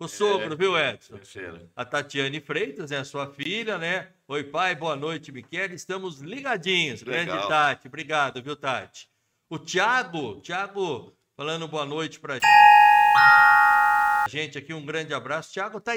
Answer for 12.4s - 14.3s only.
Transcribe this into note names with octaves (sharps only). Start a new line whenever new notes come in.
G#5 A5 G#6 A#6 D#7 F7
C#6 D#6 F6 F#6 A#6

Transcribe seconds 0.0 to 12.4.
É. o sogro, viu, Edson? Marcelo. A Tatiane Freitas, né, a sua filha, né? Oi, pai, boa noite, Miquel. Estamos ligadinhos. Grande Legal. Tati, obrigado, viu, Tati? O Tiago, Tiago, falando boa noite pra